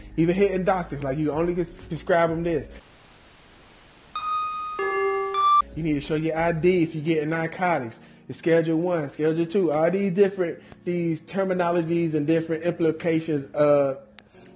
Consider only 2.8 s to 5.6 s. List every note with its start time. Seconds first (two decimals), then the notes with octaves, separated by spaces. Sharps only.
4.16 D#6
4.79 G4
5.34 D6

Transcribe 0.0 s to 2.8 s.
Even hitting doctors like you only can prescribe them this.